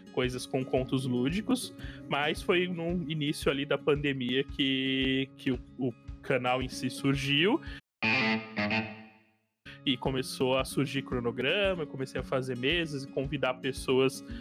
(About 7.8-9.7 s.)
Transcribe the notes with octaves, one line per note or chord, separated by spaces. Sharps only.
A2
C3
A2
G#2
A2